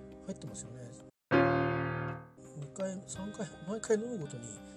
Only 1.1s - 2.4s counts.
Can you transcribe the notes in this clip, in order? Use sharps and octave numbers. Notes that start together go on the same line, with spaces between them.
D#1 C#4 F4